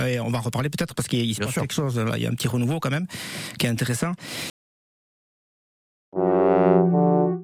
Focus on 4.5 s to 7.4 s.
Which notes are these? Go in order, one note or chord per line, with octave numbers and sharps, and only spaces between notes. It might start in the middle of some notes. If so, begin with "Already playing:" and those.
F#2 F3 F#4 G4
D3